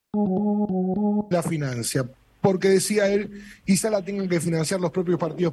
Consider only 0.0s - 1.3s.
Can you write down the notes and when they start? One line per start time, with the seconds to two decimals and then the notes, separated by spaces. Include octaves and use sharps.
0.14 G#3
0.26 F#3
0.37 G#3
0.69 F#3
0.96 G#3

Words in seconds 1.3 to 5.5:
la financia. Porque decía él, quizá la tengan que financiar los propios partidos